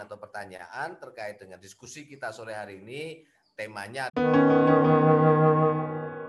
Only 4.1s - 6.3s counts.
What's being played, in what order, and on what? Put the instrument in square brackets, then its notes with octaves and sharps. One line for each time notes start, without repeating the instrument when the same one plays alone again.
[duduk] D#3 [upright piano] B3
[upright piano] C#4
B3
C#4
B3